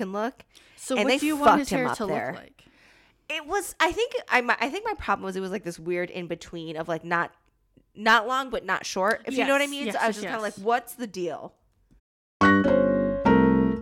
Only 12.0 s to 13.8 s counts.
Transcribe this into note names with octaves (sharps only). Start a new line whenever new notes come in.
G2 C#6 F#6 A#6
G1 C#4 C5
C2 A3 A#4